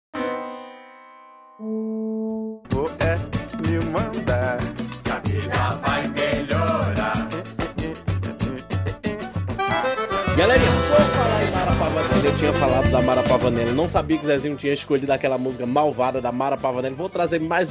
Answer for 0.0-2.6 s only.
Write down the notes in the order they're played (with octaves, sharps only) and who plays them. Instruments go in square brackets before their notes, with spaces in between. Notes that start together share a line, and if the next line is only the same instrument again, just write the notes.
[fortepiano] B3 C4 D#4
[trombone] A3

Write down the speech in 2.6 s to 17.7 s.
vou é me mandar. Que a vida vai melhorar. Galerinha, vou falar aí Mara Pavanelli, eu tinha falado da Mara Pavanelli. Não sabia que Zezinho tinha escolhido aquela música malvada da Mara Pavanelli. Vou trazer mais